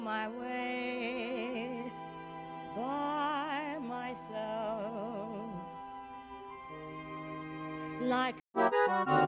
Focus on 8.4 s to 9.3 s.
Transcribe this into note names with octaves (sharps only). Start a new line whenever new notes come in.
F#3 A#3 E4 G4
G#4 B4 A#5
G3 F#4
D#2 D3 C4 F#4 F6